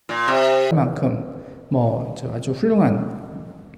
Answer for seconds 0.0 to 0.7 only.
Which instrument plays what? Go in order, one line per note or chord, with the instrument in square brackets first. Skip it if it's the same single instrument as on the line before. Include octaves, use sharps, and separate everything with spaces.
[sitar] A#2
C3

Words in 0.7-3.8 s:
만큼 뭐 아주 훌륭한